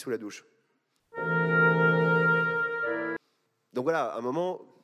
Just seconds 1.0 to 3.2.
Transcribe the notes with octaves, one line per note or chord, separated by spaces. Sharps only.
D2 C3 E3 A#4
A2 E3 A#3 E4 D5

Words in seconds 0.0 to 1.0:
sous la douche.